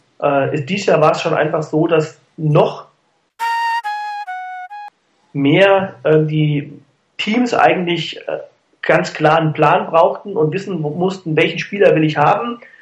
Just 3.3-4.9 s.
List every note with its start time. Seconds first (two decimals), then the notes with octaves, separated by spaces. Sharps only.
3.40 A#5
3.84 G#5
4.27 F#5
4.70 G#5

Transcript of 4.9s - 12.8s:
mehr äh, die Teams eigentlich äh, ganz klar einen Plan brauchten und wissen mussten, welchen Spieler will ich haben.